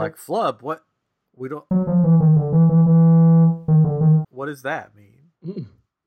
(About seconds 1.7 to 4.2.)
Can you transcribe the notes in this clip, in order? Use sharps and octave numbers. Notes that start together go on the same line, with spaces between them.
F#3
F3
E3
D#3
D3
E3
E3
E3
D#3
D3
D#3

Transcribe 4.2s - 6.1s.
What does that mean?